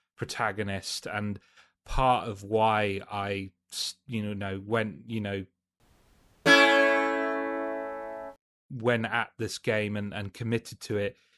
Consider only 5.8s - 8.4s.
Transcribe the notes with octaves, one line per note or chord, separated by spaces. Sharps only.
A3 C#4 E4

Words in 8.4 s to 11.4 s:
went at this game and, and committed to it